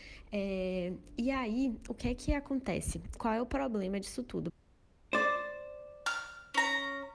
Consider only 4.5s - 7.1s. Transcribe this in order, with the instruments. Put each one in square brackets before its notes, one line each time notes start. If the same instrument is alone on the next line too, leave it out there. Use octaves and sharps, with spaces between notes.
[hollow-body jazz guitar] C5 D5
[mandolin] F6
C#4 A#5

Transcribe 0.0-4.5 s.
é, e aí, o que é que acontece? Qual é o problema disso tudo?